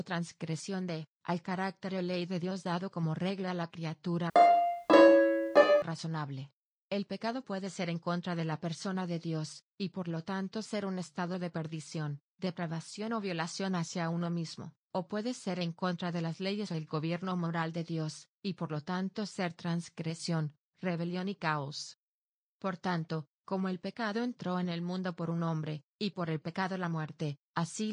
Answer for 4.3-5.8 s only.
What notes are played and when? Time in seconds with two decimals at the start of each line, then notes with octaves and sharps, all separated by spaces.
4.36 F5
4.90 E4 C#5
5.56 G#4 D5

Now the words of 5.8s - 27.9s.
razonable. El pecado puede ser en contra de la persona de Dios, y por lo tanto ser un estado de perdición, depravación o violación hacia uno mismo o puede ser en contra de las leyes o el gobierno moral de Dios, y por lo tanto ser transgresión, rebelión y caos. Por tanto, como el pecado entró en el mundo por un hombre, y por el pecado la muerte, así